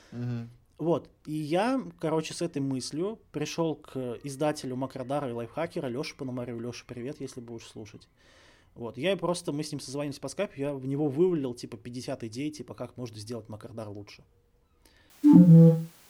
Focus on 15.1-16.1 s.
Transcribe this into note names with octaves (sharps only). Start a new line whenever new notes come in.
D4
F3
E3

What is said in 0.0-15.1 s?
Угу. Вот, и я, короче, с этой мыслью пришел к издателю Макродара и Лайфхакера, Леша Пономарев. Леша, привет, если будешь слушать. Вот, я просто, мы с ним созвонились по скайпу, я в него вывалил, типа, 50 идей, типа, как можно сделать Макродар лучше.